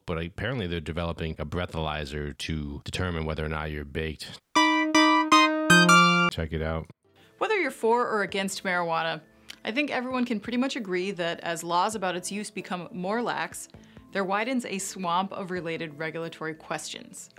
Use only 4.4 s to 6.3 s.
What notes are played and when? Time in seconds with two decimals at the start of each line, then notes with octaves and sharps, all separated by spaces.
4.55 D#4 B5 D6
4.94 D#4 B5 D6
5.32 D#4 C6 D#6
5.70 F3 D#6 G6
5.89 D6 F6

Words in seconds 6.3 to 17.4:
Check it out. Whether you're for or against marijuana, I think everyone can pretty much agree that as laws about its use become more lax, there widens a swamp of related regulatory questions.